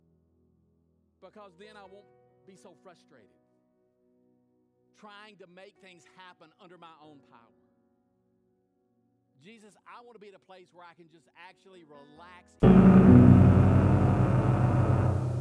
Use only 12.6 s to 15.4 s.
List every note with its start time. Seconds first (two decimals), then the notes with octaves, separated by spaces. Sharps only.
12.63 G#1 C3 F#3 G3 A3
13.06 F#2 B2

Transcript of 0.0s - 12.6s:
Because then I won't be so frustrated trying to make things happen under my own power. Jesus, I want to be at a place where I can just actually relax